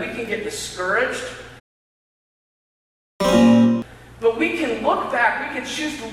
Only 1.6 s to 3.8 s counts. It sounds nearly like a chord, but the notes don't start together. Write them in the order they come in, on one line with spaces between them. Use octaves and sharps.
G3 C4 C#4 A#2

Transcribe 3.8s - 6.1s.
But we can look back, we can choose to